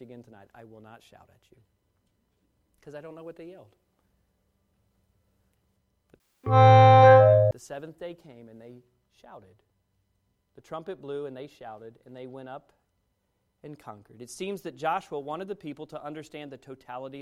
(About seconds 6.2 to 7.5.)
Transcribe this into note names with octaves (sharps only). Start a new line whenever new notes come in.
A2 C4
C5 G6 G#6
D#5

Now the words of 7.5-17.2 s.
the seventh day came, and they shouted. The trumpet blew, and they shouted, and they went up and conquered. It seems that Joshua wanted the people to understand the totality